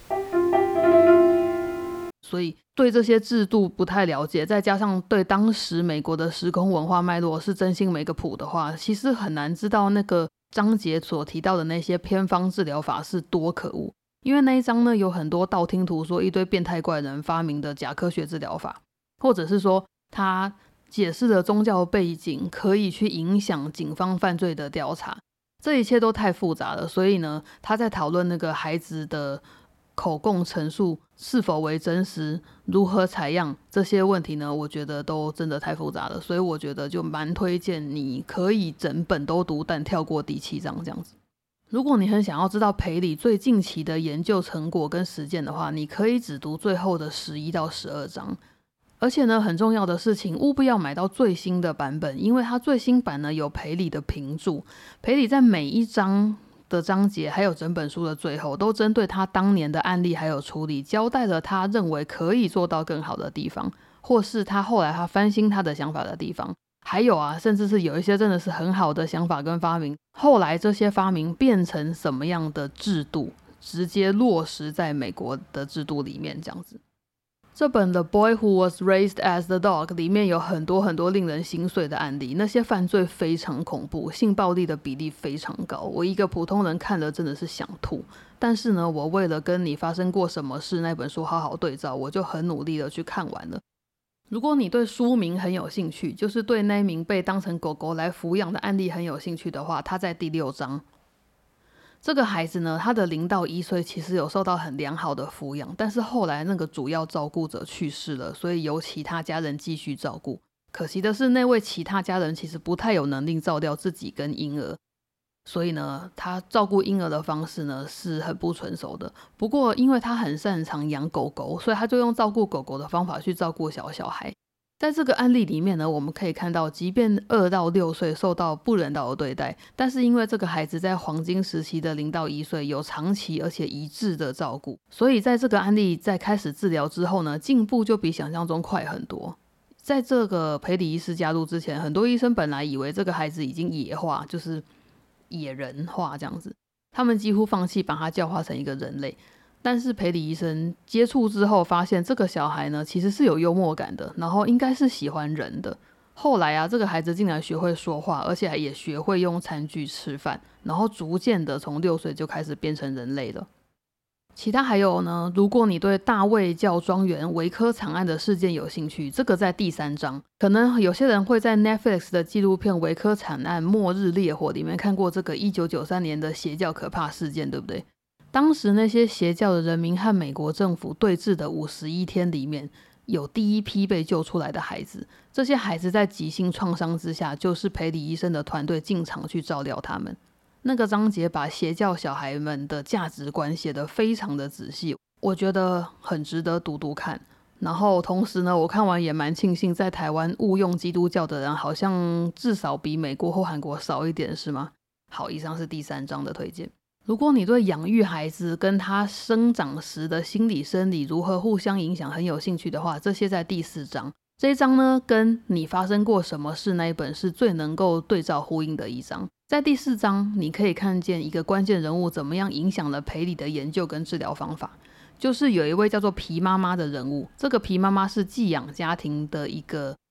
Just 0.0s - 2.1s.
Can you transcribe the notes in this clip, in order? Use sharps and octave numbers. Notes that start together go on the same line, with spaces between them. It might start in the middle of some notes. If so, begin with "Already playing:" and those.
G4
F4
G4
E4
F4
E4
F4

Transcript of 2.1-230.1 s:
所以对这些制度不太了解，再加上对当时美国的时空文化脉络是真心没个谱的话，其实很难知道那个章节所提到的那些偏方治疗法是多可恶。因为那一章呢，有很多道听途说，一堆变态怪人发明的假科学治疗法，或者是说他。解释的宗教背景可以去影响警方犯罪的调查，这一切都太复杂了。所以呢，他在讨论那个孩子的口供陈述是否为真实、如何采样这些问题呢？我觉得都真的太复杂了。所以我觉得就蛮推荐你可以整本都读，但跳过第七章这样子。如果你很想要知道培里最近期的研究成果跟实践的话，你可以只读最后的十一到十二章。而且呢，很重要的事情，务必要买到最新的版本，因为它最新版呢有赔礼的评注，赔礼在每一章的章节，还有整本书的最后，都针对他当年的案例还有处理，交代了他认为可以做到更好的地方，或是他后来他翻新他的想法的地方，还有啊，甚至是有一些真的是很好的想法跟发明，后来这些发明变成什么样的制度，直接落实在美国的制度里面，这样子。这本《The Boy Who Was Raised as the Dog》里面有很多很多令人心碎的案例，那些犯罪非常恐怖，性暴力的比例非常高。我一个普通人看了真的是想吐。但是呢，我为了跟你发生过什么事那本书好好对照，我就很努力的去看完了。如果你对书名很有兴趣，就是对那名被当成狗狗来抚养的案例很有兴趣的话，它在第六章。这个孩子呢，他的零到一岁其实有受到很良好的抚养，但是后来那个主要照顾者去世了，所以由其他家人继续照顾。可惜的是，那位其他家人其实不太有能力照料自己跟婴儿，所以呢，他照顾婴儿的方式呢是很不成熟的。不过，因为他很擅长养狗狗，所以他就用照顾狗狗的方法去照顾小小孩。在这个案例里面呢，我们可以看到，即便二到六岁受到不人道的对待，但是因为这个孩子在黄金时期的零到一岁有长期而且一致的照顾，所以在这个案例在开始治疗之后呢，进步就比想象中快很多。在这个培理医师加入之前，很多医生本来以为这个孩子已经野化，就是野人化这样子，他们几乎放弃把他教化成一个人类。但是培理医生接触之后，发现这个小孩呢，其实是有幽默感的，然后应该是喜欢人的。后来啊，这个孩子竟然学会说话，而且也学会用餐具吃饭，然后逐渐的从六岁就开始变成人类了。其他还有呢，如果你对大卫教庄园维科惨案的事件有兴趣，这个在第三章，可能有些人会在 Netflix 的纪录片《维科惨案：末日烈火》里面看过这个一九九三年的邪教可怕事件，对不对？当时那些邪教的人民和美国政府对峙的五十一天里面，有第一批被救出来的孩子。这些孩子在急性创伤之下，就是陪李医生的团队进场去照料他们。那个章节把邪教小孩们的价值观写得非常的仔细，我觉得很值得读读看。然后同时呢，我看完也蛮庆幸，在台湾误用基督教的人好像至少比美国或韩国少一点，是吗？好，以上是第三章的推荐。如果你对养育孩子跟他生长时的心理生理如何互相影响很有兴趣的话，这些在第四章。这一章呢，跟你发生过什么事那一本是最能够对照呼应的一章。在第四章，你可以看见一个关键人物怎么样影响了培里的研究跟治疗方法，就是有一位叫做皮妈妈的人物。这个皮妈妈是寄养家庭的一个